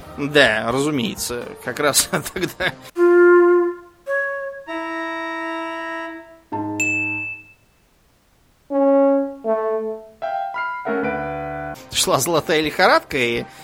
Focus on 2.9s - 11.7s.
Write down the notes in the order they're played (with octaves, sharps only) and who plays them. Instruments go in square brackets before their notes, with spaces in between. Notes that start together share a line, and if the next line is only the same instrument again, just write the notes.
[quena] F4
C#5
[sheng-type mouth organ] E4 A#5
[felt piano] G#2 A5
[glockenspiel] E7
[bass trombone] C#4
A3
[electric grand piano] E5 F5 G5
B5 F6 C7
A3 C#4 A4 A#4 E5 F#5
D2 B4 D7